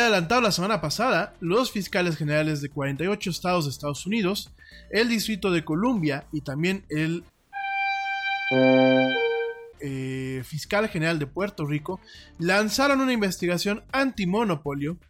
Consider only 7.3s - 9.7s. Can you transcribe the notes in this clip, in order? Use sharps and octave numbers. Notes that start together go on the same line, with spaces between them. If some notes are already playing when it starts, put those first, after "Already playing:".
G5
C3
A#4